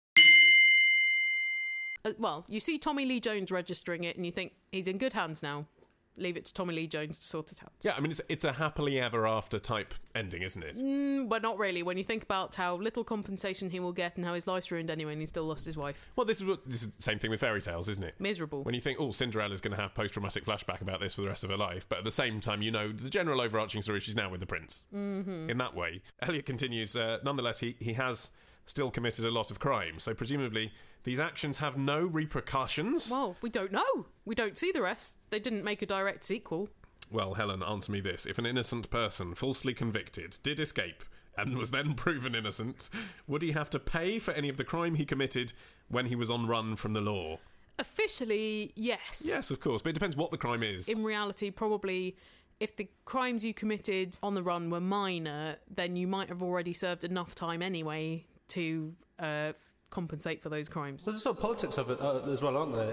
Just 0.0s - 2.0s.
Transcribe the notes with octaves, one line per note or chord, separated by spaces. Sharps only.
C7 F#7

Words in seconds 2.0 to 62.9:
Uh, well, you see Tommy Lee Jones registering it, and you think he's in good hands now. Leave it to Tommy Lee Jones to sort it out. Yeah, I mean, it's, it's a happily ever after type ending, isn't it? Mm, but not really. When you think about how little compensation he will get and how his life's ruined anyway, and he still lost his wife. Well, this is what, this is the same thing with fairy tales, isn't it? Miserable. When you think, oh, Cinderella's going to have post traumatic flashback about this for the rest of her life, but at the same time, you know, the general overarching story, she's now with the prince. Mm-hmm. In that way. Elliot continues, uh, nonetheless, he, he has still committed a lot of crime, so presumably these actions have no repercussions. well, we don't know. We don't see the rest. They didn't make a direct sequel. Well, Helen, answer me this. If an innocent person, falsely convicted, did escape and was then proven innocent, would he have to pay for any of the crime he committed when he was on run from the law? Officially, yes. Yes, of course, but it depends what the crime is. In reality, probably if the crimes you committed on the run were minor, then you might have already served enough time anyway to uh, compensate for those crimes. Well, there's sort of politics of it uh, as well, aren't there?